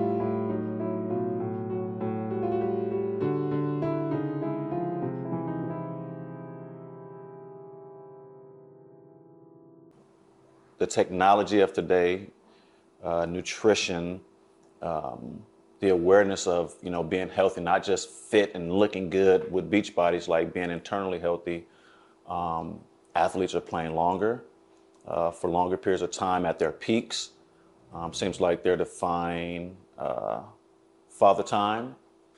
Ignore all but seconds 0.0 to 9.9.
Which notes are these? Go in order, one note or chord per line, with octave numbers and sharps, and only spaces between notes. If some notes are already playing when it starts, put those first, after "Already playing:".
Already playing: A2 G3 E4 F4
A2 E4
F#3 D#4
F#3 E4
B2 F4
A2 F#4
F#3 F#4
A2 F#4
G3 F#4
F4
F#4
G3 G4
G3 F#4
D3 F#4
D3
D3 E4
C#3 D#4
G#3 E4
F3 F4
C3
E4
E3
D#4
C3
E4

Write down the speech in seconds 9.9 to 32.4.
the technology of today, uh, nutrition, um, the awareness of, you know, being healthy, not just fit and looking good with beach bodies, like being internally healthy. Um, athletes are playing longer uh, for longer periods of time at their peaks. Um, seems like they're defying uh, father time